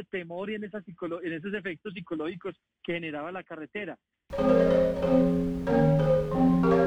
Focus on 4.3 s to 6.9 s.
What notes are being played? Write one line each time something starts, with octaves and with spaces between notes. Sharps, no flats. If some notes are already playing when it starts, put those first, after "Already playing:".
C#5
F3 G#3 C4 G#4 C5
A#4 C#5
C5 D#5
C5 D#5
C#5
F3 C4 G#4 C5
D#3 A#3 C#4 A#4 C#5
G#4 C5
F3 C4
G4 A#4
C#5 F5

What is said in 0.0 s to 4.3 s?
temor y en, en esos efectos psicológicos que generaba la carretera.